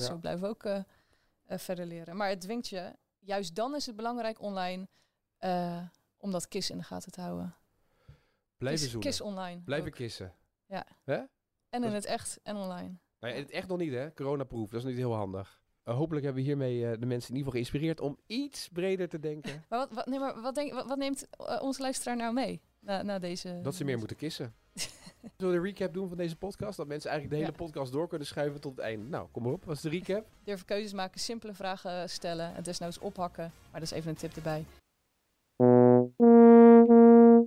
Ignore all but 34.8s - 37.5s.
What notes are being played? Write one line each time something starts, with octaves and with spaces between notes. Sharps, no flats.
B2
A#3
A#3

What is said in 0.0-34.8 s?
Ja. Zo blijven we ook verder leren. Maar het dwingt je, juist dan is het belangrijk online om dat KIS in de gaten te houden. Blijven KIS, zoenen. KIS online. Blijven ook. kissen. Ja. Hè? En in het echt en online. Nou ja, het echt nog niet, hè? Coronaproof. Dat is niet heel handig. Eh, hopelijk hebben we hiermee eh, de mensen in ieder geval geïnspireerd om iets breder te denken. Maar wat, wat, nee, maar wat, denk, wat, wat neemt eh, onze luisteraar nou mee na, na deze... dat ze meer moeten kissen. Zullen we de recap doen van deze podcast? Dat mensen eigenlijk de hele Ja. podcast door kunnen schuiven tot het einde. Nou, kom maar op. Wat is de recap? Durven keuzes maken, simpele vragen stellen en desnoods ophakken. Maar dat is even een tip erbij.